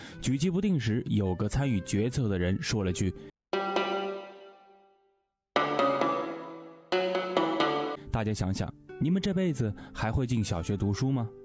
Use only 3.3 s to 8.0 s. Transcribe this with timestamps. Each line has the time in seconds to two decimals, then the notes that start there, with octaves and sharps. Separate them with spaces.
3.53 G3
3.76 G3
5.56 D3
5.79 C#3
6.01 E3
6.92 F#3
7.15 F#3
7.37 E3
7.60 D3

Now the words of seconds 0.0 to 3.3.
举棋不定时，有个参与决策的人说了句